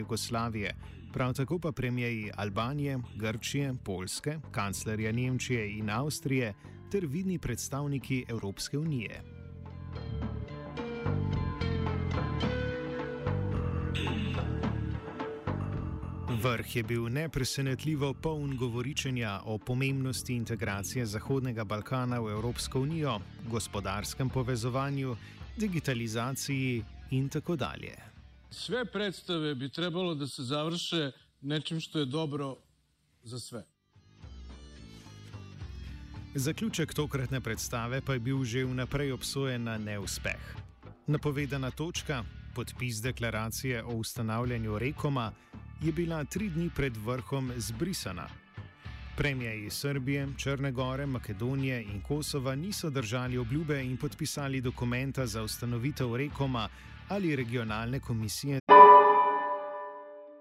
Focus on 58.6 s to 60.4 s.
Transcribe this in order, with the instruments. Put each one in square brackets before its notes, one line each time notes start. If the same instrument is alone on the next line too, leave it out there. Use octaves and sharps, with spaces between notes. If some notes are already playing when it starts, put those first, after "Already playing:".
[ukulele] D4 G#4 D5 B5